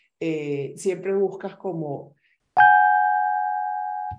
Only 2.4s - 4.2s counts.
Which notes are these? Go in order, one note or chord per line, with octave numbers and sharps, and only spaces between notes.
F#5 G#5 G6